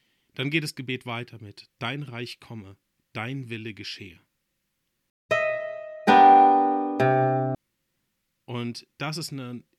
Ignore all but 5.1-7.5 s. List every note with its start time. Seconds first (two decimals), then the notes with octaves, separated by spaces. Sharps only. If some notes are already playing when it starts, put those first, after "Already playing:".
5.31 D#5 E5
6.07 B3 D4 G4 A#4
7.00 C3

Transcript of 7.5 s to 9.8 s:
Und das ist, eine,